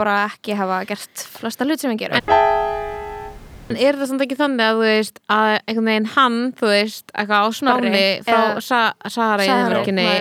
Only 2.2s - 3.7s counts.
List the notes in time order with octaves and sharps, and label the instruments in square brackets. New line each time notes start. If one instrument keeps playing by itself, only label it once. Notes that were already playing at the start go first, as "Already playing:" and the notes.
[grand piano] G#4 E5 G5 A5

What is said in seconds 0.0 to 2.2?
bara ekki hafa gert flesta hlut sem við gerum.